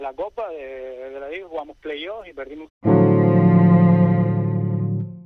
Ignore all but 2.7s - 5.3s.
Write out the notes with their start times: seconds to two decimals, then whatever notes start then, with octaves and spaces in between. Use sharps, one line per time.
2.85 A2 D3 F3 F#3